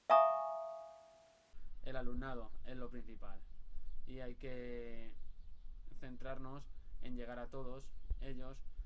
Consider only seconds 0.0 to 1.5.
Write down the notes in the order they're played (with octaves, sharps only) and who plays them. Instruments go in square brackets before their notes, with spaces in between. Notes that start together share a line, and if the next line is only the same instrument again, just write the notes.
[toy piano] E5 F5 G#5 A#5 C#6 D#6